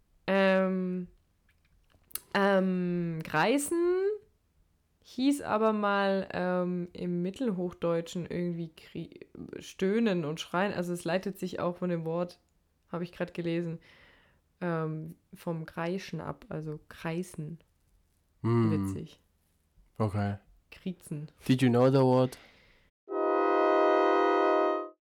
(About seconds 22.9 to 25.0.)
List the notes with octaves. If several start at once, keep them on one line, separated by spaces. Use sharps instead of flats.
D#4 F4 G4 B4 C5 D#5